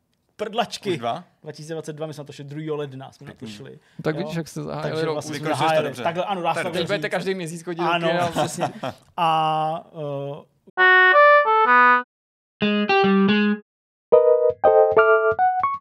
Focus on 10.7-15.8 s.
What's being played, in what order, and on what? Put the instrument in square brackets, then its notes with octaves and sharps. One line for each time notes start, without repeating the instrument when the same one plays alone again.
[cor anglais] F#4
D5
A4
B3
[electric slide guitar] G#3
G4
G3
G#3
[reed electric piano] A#4 B4 D#5
A4 C5 D#5 G5
A4 E5 D6 F6
F#5
C#6